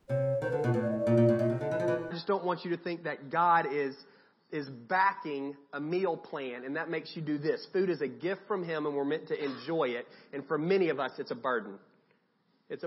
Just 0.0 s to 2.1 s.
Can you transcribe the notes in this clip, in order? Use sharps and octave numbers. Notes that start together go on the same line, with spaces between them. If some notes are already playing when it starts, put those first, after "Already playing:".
C3 C#5
D#3 C5
D3 B4
A#4
B2 F4
A2 B4
D5
D#5
D5
A#2
A#2
A2
A#2 D#5
C3
D3
E3
F3
E3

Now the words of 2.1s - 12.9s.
just don't want you to think that God is is backing a meal plan and that makes you do this. Food is a gift from Him and we're meant to enjoy it. And for many of us, it's a burden. It's a